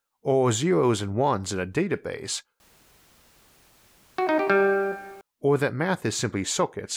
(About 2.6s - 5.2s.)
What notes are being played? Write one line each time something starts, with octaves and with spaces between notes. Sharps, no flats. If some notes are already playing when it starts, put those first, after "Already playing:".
F#4
D#4
G4
G3